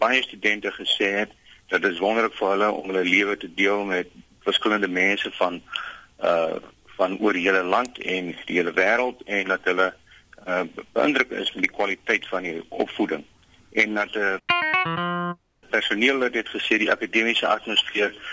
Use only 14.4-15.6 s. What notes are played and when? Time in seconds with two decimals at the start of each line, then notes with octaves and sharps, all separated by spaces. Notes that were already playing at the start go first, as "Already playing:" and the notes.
14.50 F4
14.62 D#4
14.74 F#4
14.85 E3
14.97 F3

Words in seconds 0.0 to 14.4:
baie studente gesê het dat dit wonderlik vir hulle om hulle lewe te deel met verskillende mense van uh van oor die hele land en die hele wêreld en dat hulle uh beïndruk is met die kwaliteit van die opvoeding en dat uh,